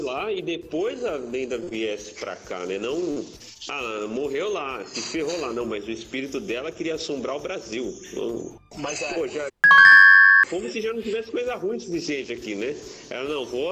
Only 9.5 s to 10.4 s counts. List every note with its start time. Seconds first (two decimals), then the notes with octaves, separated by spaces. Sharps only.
9.64 G#6
9.71 C#6
9.78 G6
9.85 A6
9.92 G#6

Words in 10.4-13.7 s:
como se já não tivesse coisa ruim suficiente aqui, né? Ela, não, vou